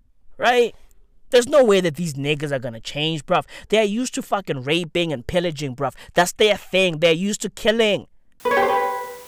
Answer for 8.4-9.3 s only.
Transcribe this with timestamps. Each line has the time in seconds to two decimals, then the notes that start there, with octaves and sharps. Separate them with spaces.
8.45 B4
8.51 C#5
8.57 G4
8.62 C5
8.68 B4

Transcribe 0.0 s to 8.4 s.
Right? There's no way that these niggas are gonna change, bruv. They're used to fucking raping and pillaging, bruv. That's their thing. They're used to killing.